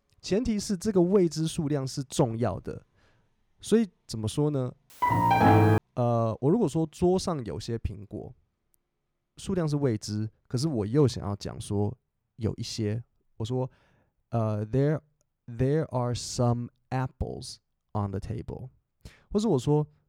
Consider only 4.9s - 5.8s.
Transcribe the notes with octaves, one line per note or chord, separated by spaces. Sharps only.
B5
A#1 A#5
G5
G#2 E3 A3 G#5